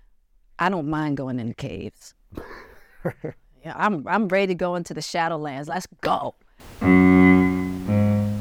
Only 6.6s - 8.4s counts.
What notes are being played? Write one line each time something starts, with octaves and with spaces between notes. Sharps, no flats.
F#2
G#2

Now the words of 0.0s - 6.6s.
I don't mind going in caves. yeah, I'm I'm ready to go into the Shadowlands. Let's go.